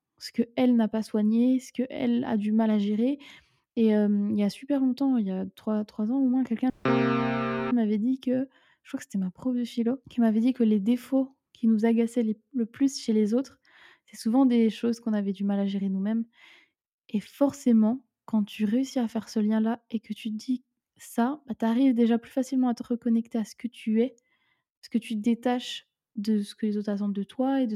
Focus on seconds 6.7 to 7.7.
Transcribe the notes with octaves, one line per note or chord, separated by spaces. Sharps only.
C3 A#3